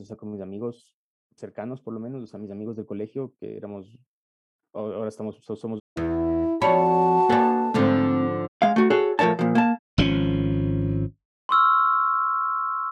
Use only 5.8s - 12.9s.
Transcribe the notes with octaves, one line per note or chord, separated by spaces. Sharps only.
E2 E4
F2 F#4 C#5 D5 A5 B5
A#3 D4 A4 B4 G#5
G#2 D3 F3 A3 C4
G#3 F5
A3 F#4
F#4 G#4 A4 C#5
A2 F3 A#4 C#5 A5
A#2 F3
A#3 A5
G#1 F3 C4 C#4
C6 C#6 E6 F6